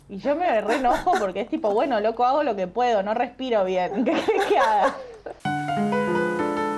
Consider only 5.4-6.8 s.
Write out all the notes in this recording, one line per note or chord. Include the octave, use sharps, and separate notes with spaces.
D3 F#5
F5
G#3
B4
F3
B4
D4 A4
A4